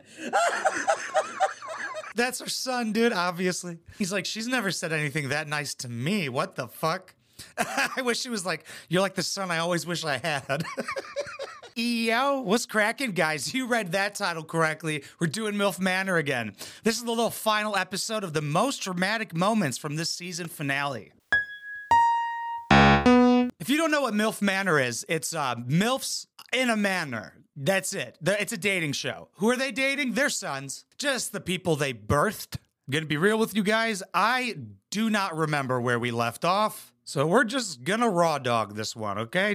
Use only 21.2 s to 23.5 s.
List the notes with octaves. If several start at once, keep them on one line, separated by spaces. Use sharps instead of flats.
G#6
A#5
C#2
B3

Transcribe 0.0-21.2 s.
That's her son, dude, obviously. He's like, she's never said anything that nice to me. What the fuck? I wish she was like, you're like the son I always wish I had. Yo, what's cracking, guys? You read that title correctly. We're doing MILF Manor again. This is the little final episode of the most dramatic moments from this season finale.